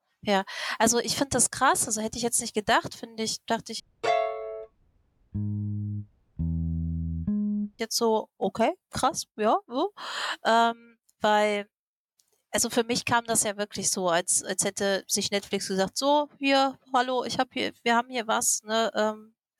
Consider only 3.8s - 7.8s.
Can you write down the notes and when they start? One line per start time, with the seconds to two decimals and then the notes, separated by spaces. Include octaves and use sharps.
4.04 A4 A#4 C#5 D5 E5 F5
5.35 G#2
6.39 E2
7.27 G#3